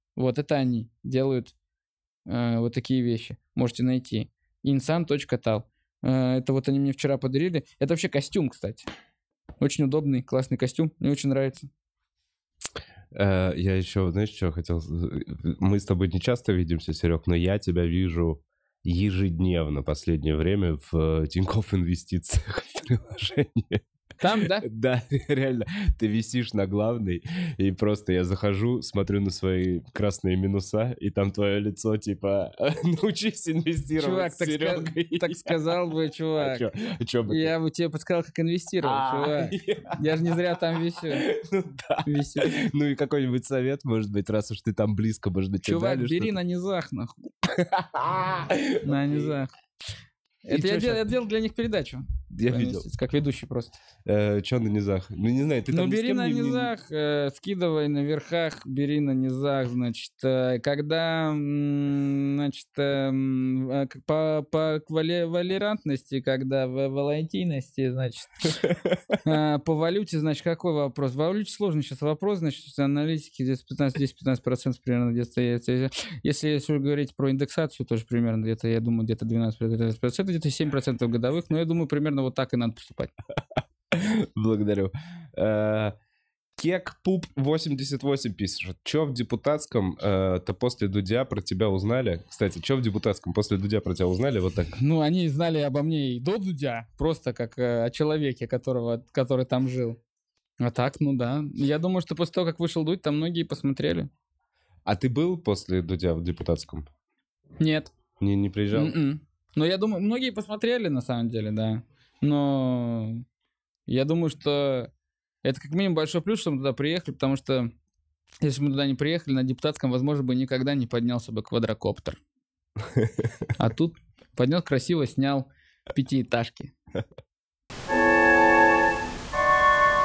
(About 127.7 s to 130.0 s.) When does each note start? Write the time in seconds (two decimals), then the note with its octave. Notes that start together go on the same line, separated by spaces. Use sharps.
127.89 F2 B3 E4 C#5 G#5 A5
129.33 D5 D#5 F#5 A5 C6 C#6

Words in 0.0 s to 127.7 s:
Вот это они делают э, вот такие вещи. Можете найти. insan.tal. Э, это вот они мне вчера подарили. Это вообще костюм, кстати. Очень удобный, классный костюм. Мне очень нравится. Э, Я еще, знаешь, что хотел? Мы с тобой не часто видимся, Серег, но я тебя вижу ежедневно последнее время в э, Тинькофф инвестициях в приложении. Там, да? Да, реально. Ты висишь на главной, и просто я захожу, смотрю на свои красные минуса, и там твое лицо, типа, научись инвестировать Чувак, так, ска- Серегой. так сказал бы, А чувак. А чё бы ты? Я бы тебе подсказал, как инвестировать, А, чувак. Я же не зря там висю. Ну да. Висю. Ну и какой-нибудь совет, может быть, раз уж ты там близко, может быть, Чувак, бери на низах, нахуй. На низах. Это я делал для них передачу. Я видел. Как ведущий просто. Че на низах? Ну, не знаю, ты ну, там с бери на не- низах, э, скидывай на верхах, бери на низах, значит, э, когда, значит, э, э, к- по, по валерантности, когда в волатильности, значит, э, по валюте, значит, какой вопрос? В валюте сложный сейчас вопрос, значит, аналитики здесь 15-10-15% примерно где-то, если, если говорить про индексацию, тоже примерно где-то, я думаю, где-то 12-13%, где-то 7% годовых, но я думаю, примерно вот так и надо поступать. Благодарю. Э, Кек Пуп 88 пишет. Че в депутатском, э, то после Дудя про тебя узнали? Кстати, что в депутатском после Дудя про тебя узнали? Вот так. Ну, они знали обо мне и до Дудя, просто как э, о человеке, которого, который там жил. А так, ну да. Я думаю, что после того, как вышел Дудь, там многие посмотрели. А ты был после Дудя в депутатском? Нет. Не, не приезжал? М-м. Но я думаю, многие посмотрели на самом деле, да. Но я думаю, что это как минимум большой плюс, что мы туда приехали, потому что если бы мы туда не приехали, на депутатском, возможно, бы никогда не поднялся бы квадрокоптер. А тут поднес красиво, снял пятиэтажки.